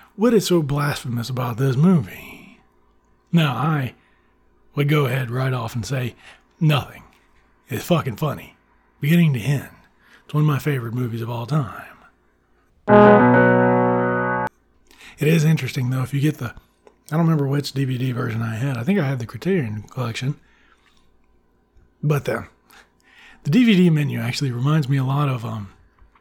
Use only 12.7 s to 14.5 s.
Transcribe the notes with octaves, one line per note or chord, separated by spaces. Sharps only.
B2 G#3
F#3 B3
B2
F#3 B3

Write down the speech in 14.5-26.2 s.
It is interesting, though, if you get the I don't remember which DVD version I had. I think I had the Criterion collection. But the the DVD menu actually reminds me a lot of um